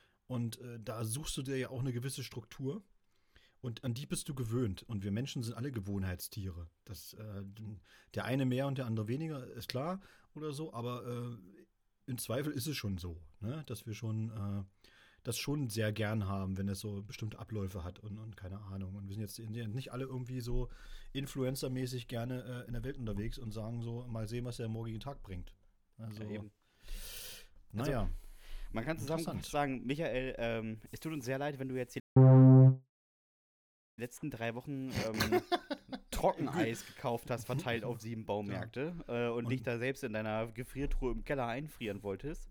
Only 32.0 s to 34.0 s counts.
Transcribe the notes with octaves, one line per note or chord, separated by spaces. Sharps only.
C3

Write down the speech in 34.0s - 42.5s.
letzten drei Wochen ähm, Trockeneis gekauft hast, verteilt auf sieben Baumärkte äh, und, dich da selbst in deiner Gefriertruhe im Keller einfrieren wolltest.